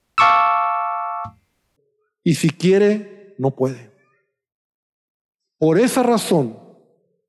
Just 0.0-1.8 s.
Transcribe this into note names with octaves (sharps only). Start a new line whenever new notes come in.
F5 A5 C#6 D6 E6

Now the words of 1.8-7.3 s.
y si quiere, no puede. Por esa razón,